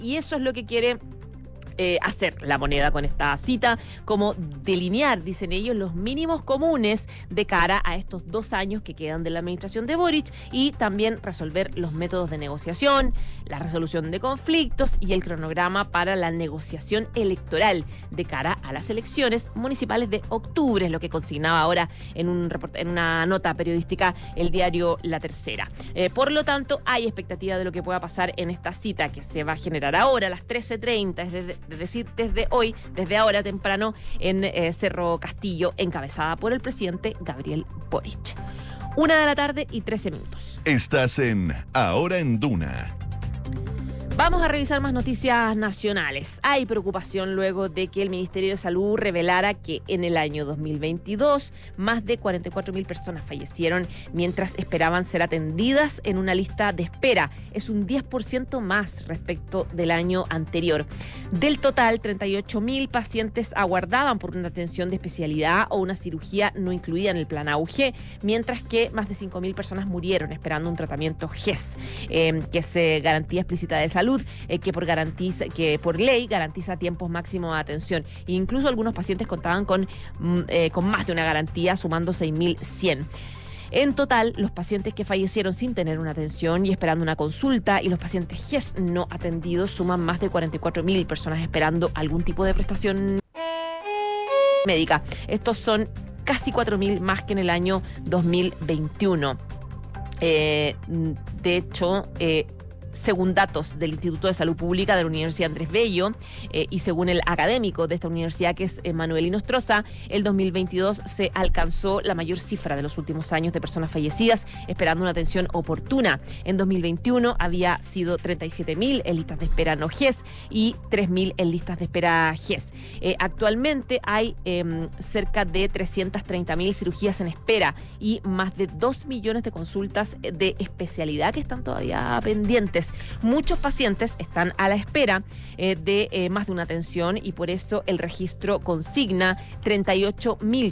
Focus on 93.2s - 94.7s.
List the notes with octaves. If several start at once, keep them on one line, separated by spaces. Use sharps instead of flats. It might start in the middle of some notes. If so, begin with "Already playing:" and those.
E4
G#4
C#5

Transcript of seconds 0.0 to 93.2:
Y eso es lo que quiere eh, hacer la moneda con esta cita, como delinear, dicen ellos, los mínimos comunes de cara a estos dos años que quedan de la administración de Boric y también resolver los métodos de negociación, la resolución de conflictos y el cronograma para la negociación electoral de cara a las elecciones municipales de octubre, es lo que consignaba ahora en, un en una nota periodística el diario La Tercera. Eh, por lo tanto, hay expectativa de lo que pueda pasar en esta cita que se va a generar ahora a las 13.30, es desde es decir, desde hoy, desde ahora temprano, en eh, Cerro Castillo, encabezada por el presidente Gabriel Boric. Una de la tarde y 13 minutos. Estás en Ahora en Duna Vamos a revisar más noticias nacionales. Hay preocupación luego de que el Ministerio de Salud revelara que en el año 2022 más de 44 mil personas fallecieron mientras esperaban ser atendidas en una lista de espera. Es un 10% más respecto del año anterior. Del total, 38 mil pacientes aguardaban por una atención de especialidad o una cirugía no incluida en el plan AUG, mientras que más de 5 mil personas murieron esperando un tratamiento GES, eh, que es eh, garantía explícita de salud eh, que por ley garantiza tiempos máximos de atención. Incluso algunos pacientes contaban con, mm, eh, con más de una garantía, sumando 6.100. En total, los pacientes que fallecieron sin tener una atención y esperando una consulta y los pacientes GES no atendidos suman más de 44.000 personas esperando algún tipo de prestación